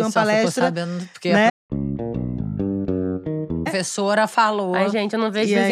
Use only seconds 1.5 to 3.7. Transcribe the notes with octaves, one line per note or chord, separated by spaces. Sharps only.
C#2
A#2
B1
G#1
G2
F#2
D#3
E2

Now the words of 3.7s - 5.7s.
a professora falou. Ai, gente, eu não vejo E de vez aí?